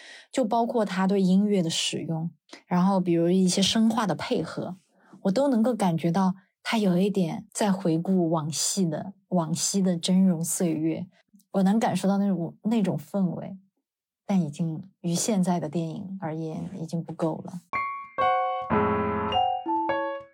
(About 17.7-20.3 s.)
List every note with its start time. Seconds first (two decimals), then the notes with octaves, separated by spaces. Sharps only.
17.73 C#6 C7 D7
18.18 C5 F#5 C#6
18.70 F2 A2 G#3
19.32 C5 F#5 G5 F7
19.66 E4 A5
19.89 C#5